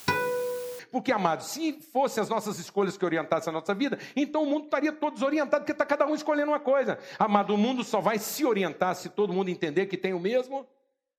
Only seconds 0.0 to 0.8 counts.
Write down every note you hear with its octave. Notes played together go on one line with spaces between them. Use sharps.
B4